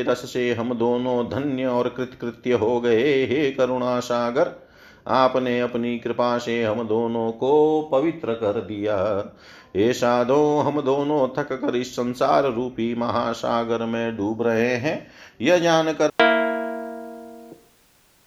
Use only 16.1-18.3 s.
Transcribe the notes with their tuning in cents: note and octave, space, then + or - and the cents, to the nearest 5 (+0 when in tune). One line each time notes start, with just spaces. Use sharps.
A#3 +0 E4 +0